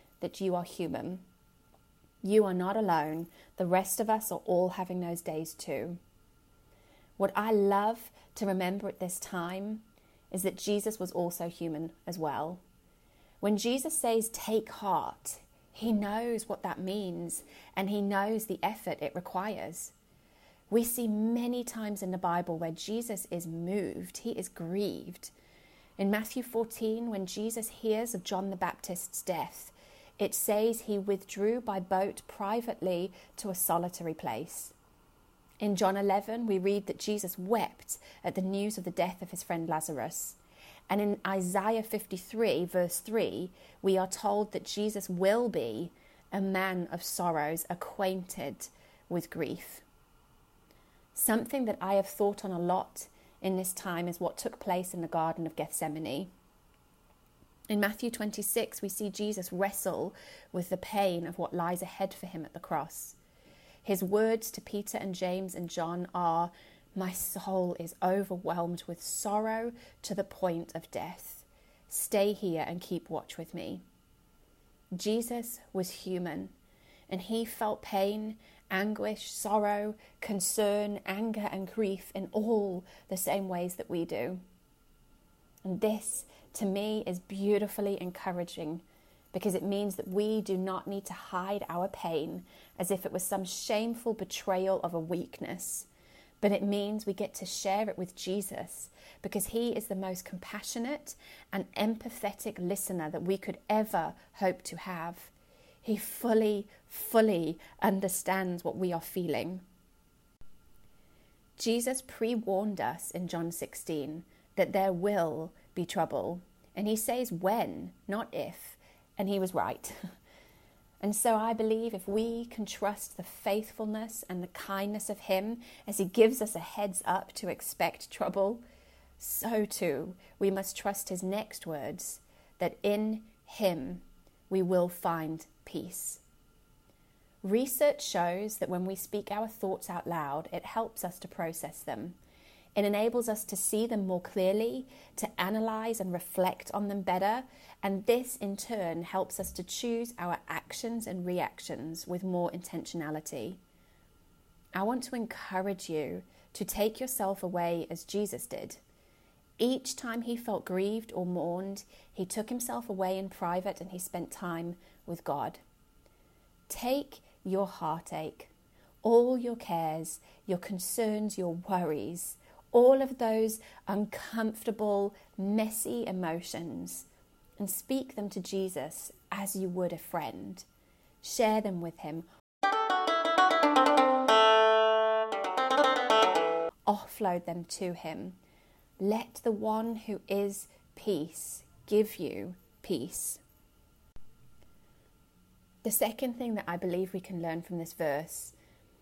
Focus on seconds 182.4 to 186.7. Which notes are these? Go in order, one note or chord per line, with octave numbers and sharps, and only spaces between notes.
G4
A4
F#4
E4
E4
F#4
E4
D4
C4
D4
C4
A3
G3
F#3
C4
C4
D4
C4
B3
A3
F#3
E3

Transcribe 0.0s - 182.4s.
that you are human you are not alone. The rest of us are all having those days too. What I love to remember at this time is that Jesus was also human as well. When Jesus says, Take heart, he knows what that means and he knows the effort it requires. We see many times in the Bible where Jesus is moved, he is grieved. In Matthew 14, when Jesus hears of John the Baptist's death, it says he withdrew by boat privately to a solitary place. In John 11, we read that Jesus wept at the news of the death of his friend Lazarus. And in Isaiah 53, verse 3, we are told that Jesus will be a man of sorrows, acquainted with grief. Something that I have thought on a lot in this time is what took place in the Garden of Gethsemane. In Matthew 26, we see Jesus wrestle with the pain of what lies ahead for him at the cross. His words to Peter and James and John are, My soul is overwhelmed with sorrow to the point of death. Stay here and keep watch with me. Jesus was human, and he felt pain, anguish, sorrow, concern, anger, and grief in all the same ways that we do. And this, to me, is beautifully encouraging because it means that we do not need to hide our pain as if it was some shameful betrayal of a weakness. But it means we get to share it with Jesus because he is the most compassionate and empathetic listener that we could ever hope to have. He fully, fully understands what we are feeling. Jesus pre warned us in John 16 that there will be trouble. And he says when, not if. And he was right. And so I believe if we can trust the faithfulness and the kindness of Him as He gives us a heads up to expect trouble, so too we must trust His next words that in Him we will find peace. Research shows that when we speak our thoughts out loud, it helps us to process them. It enables us to see them more clearly, to analyze and reflect on them better, and this in turn helps us to choose our actions and reactions with more intentionality. I want to encourage you to take yourself away as Jesus did. Each time he felt grieved or mourned, he took himself away in private and he spent time with God. Take your heartache, all your cares, your concerns, your worries, all of those uncomfortable, messy emotions, and speak them to Jesus as you would a friend. Share them with him,